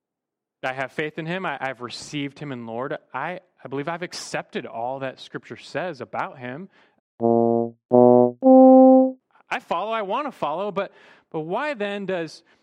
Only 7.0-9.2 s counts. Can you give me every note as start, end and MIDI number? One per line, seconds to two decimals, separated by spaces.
7.21 7.65 46
7.92 8.25 47
8.44 9.07 60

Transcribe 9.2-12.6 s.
I follow, I want to follow, but, but why then does